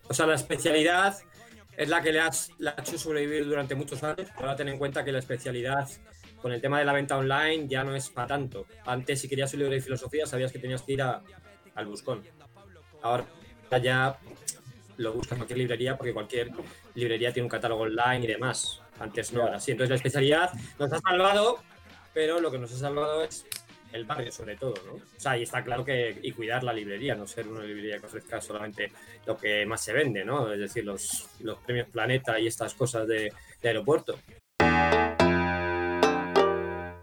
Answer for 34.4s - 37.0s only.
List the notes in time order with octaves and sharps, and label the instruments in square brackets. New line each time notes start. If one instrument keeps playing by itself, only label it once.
[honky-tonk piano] E2 [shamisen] D3
[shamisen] A3
[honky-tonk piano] F2 [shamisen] E4
[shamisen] D3 C4
G4 A#4 D5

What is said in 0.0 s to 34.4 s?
O sea, la especialidad es la que le, has, le ha hecho sobrevivir durante muchos años. Ahora ten en cuenta que la especialidad con el tema de la venta online ya no es para tanto. Antes, si querías un libro de filosofía, sabías que tenías que ir a- al buscón. Ahora ya lo buscas en cualquier librería porque cualquier librería tiene un catálogo online y demás. Antes no era así. Entonces la especialidad nos ha salvado, pero lo que nos ha salvado es el barrio sobre todo, ¿no? O sea, y está claro que y cuidar la librería, no ser una librería que ofrezca solamente lo que más se vende, ¿no? Es decir, los, los premios Planeta y estas cosas de, de aeropuerto.